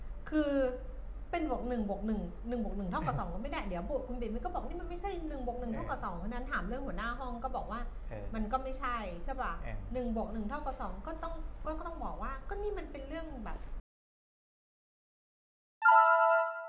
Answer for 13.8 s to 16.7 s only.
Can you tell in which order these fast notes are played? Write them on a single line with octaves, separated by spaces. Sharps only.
A5 F6 B5 E5 E6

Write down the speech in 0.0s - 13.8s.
คือเป็นบวกหนึ่งบวกหนึ่งหนึ่งบวกหนึ่งเท่ากับสองก็ไม่ได้เดี๋ยวบวกคุณเบนมันก็บอกนี่มันไม่ใช่หนึ่งบวกหนึ่งเท่ากับสองเพราะฉะนั้นถามเรื่องหัวหน้าห้องก็บอกว่าเออ มันก็ไม่ใช่ใช่ป่ะเออหนึ่งบวกหนึ่งเท่ากับสองก็ต้องก็ก็ต้องบอกว่า ก็นี่มันเป็นเรื่องแบบ